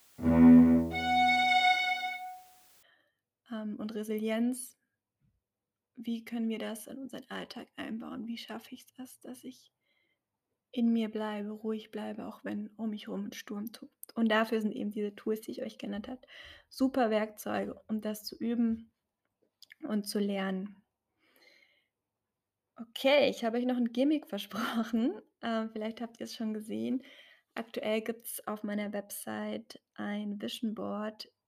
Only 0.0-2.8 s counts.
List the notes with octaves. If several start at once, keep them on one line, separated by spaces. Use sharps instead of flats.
E2
F#5